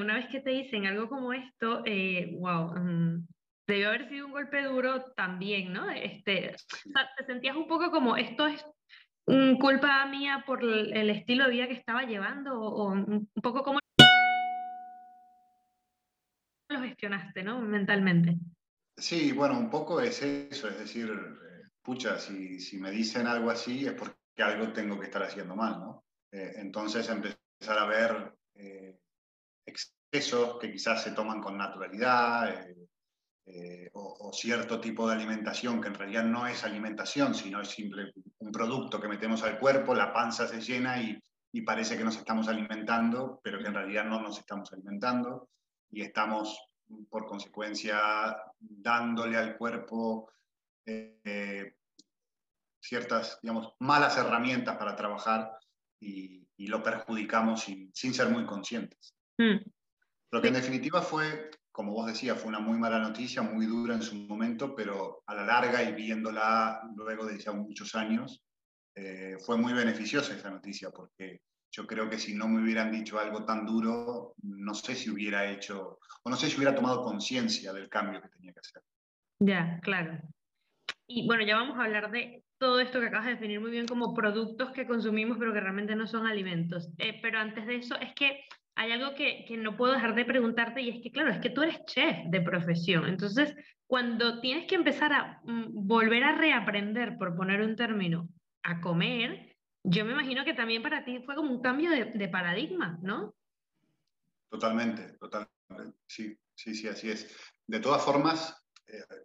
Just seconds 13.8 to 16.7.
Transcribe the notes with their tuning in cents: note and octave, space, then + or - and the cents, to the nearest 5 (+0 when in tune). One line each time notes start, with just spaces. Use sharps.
F#5 -10